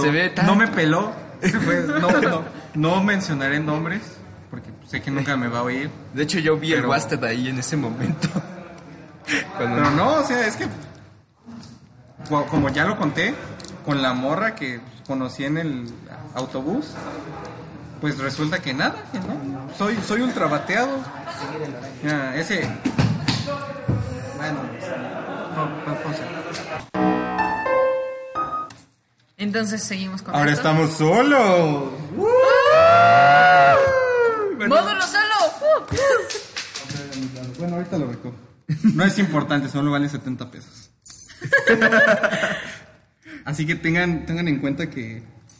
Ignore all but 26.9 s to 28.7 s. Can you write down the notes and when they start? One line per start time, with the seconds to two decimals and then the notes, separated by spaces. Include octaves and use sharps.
26.94 B1
27.38 A5
27.66 C5
28.35 D#6